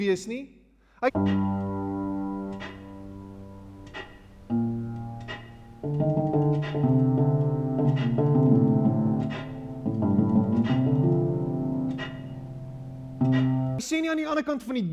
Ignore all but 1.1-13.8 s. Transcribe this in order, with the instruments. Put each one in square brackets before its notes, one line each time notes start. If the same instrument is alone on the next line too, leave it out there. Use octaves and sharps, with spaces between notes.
[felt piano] G2
A#2
D3
D#3
D#3
D3
D3
C3
D3
D3
C3
A#2
D3
C3
A#2
A2
A2
A2
G2
A2
A2
A#2
C3
D3
F3
C3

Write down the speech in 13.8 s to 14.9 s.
sê nie aan die ander kant van die